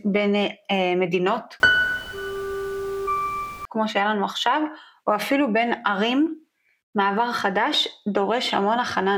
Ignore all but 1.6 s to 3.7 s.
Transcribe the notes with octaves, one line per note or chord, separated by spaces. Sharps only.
F#6
G4
D6